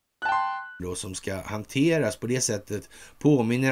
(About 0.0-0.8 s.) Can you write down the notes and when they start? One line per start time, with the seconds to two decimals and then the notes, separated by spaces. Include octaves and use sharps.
0.22 F#6
0.25 A5
0.29 G5
0.32 C6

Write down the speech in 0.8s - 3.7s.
då som ska hanteras. På det sättet påminner